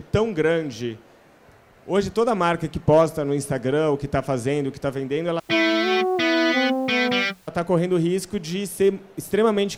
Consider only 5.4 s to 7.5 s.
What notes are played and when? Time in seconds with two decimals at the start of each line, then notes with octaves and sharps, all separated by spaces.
5.50 A3 E4
5.85 F#4
6.19 B3 E4
6.54 C4
6.89 A3 B3
7.12 G3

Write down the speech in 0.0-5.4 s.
tão grande, hoje toda marca que posta no Instagram o que está fazendo, o que está vendendo, ela